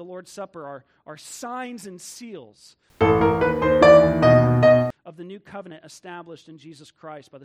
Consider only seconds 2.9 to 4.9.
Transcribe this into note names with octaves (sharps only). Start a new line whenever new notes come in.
A1 A4
A1 A#4
D#2 B4
D#2 C5
E3 D5
D#2
B2 D#5
B2
B2 D#5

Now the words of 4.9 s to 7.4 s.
of the new covenant established in Jesus Christ by the